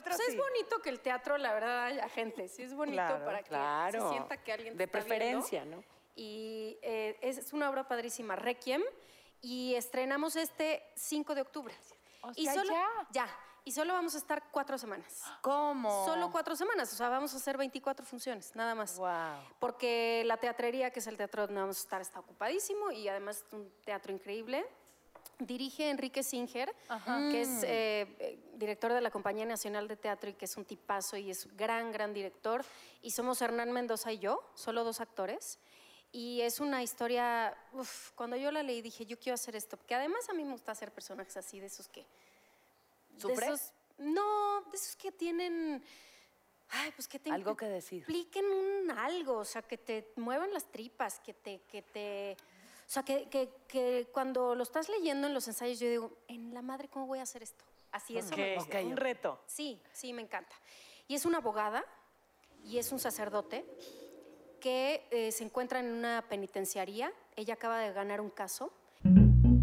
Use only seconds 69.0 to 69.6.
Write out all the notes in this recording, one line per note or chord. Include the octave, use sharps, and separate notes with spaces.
F#3
B1 B2 G#3
B3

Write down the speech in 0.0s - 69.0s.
Pues es sí. bonito que el teatro, la verdad, haya gente. Sí es bonito Claro, para que claro. se sienta que alguien te De está preferencia, viendo. ¿no? Y eh, es, es una obra padrísima, Requiem. Y estrenamos este 5 de octubre. O y sea, solo, ya. Y solo vamos a estar cuatro semanas. ¿Cómo? Solo cuatro semanas, o sea, vamos a hacer 24 funciones, nada más. Wow. Porque la teatrería, que es el teatro donde vamos a estar, está ocupadísimo y además es un teatro increíble. Dirige Enrique Singer, que es eh, eh, director de la Compañía Nacional de Teatro y que es un tipazo y es gran, gran director. Y somos Hernán Mendoza y yo, solo dos actores. Y es una historia, uf, cuando yo la leí dije, yo quiero hacer esto, porque además a mí me gusta hacer personajes así, de esos que... de esos- no, de esos que tienen... Ay, pues que te Algo que decir. Expliquen un algo, o sea, que te muevan las tripas, que te, que te, o sea, que, que- que cuando lo estás leyendo en los ensayos, yo digo, en la madre, ¿cómo voy a hacer esto? Así, eso me Ok, gusta. Un reto. Sí, sí, me encanta. Y es una abogada y es un sacerdote que eh, se encuentra en una penitenciaría. Ella acaba de ganar un caso